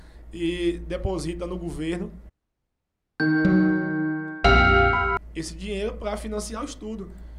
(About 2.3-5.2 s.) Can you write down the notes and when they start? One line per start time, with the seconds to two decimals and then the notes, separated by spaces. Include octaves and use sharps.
3.20 D#3 G6
3.45 F#3
4.44 A#1 F2 G4 F5 E6 F6 C#7 F7
4.93 B5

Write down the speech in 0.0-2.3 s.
e deposita no governo